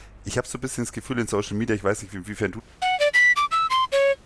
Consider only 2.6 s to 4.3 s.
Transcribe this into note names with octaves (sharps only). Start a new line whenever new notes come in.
F#5
D5
B6
D6
E6
C6
C#5